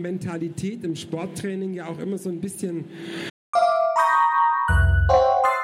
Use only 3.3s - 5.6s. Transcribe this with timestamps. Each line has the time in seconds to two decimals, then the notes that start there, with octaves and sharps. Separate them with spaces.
3.53 E5 F5 D6
3.96 A#5 B5 C#6 D#6 G6 A#6
4.68 C2 F2 F#6
5.09 C5 C#5 E5 F#5 G5
5.44 C6 D#6 E6 F#6 A6 C7